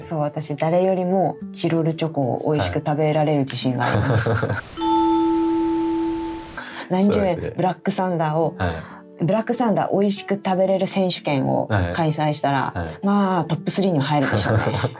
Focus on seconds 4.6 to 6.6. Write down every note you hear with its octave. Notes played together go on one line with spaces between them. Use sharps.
E4 A5